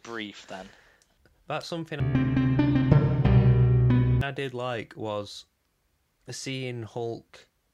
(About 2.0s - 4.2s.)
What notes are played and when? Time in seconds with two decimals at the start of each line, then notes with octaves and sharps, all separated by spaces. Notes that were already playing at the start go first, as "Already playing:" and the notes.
Already playing: D2 C3
2.15 C4
2.36 C4
2.59 D4
2.75 C4
2.91 D3
3.24 C2 B2 G3
3.90 B3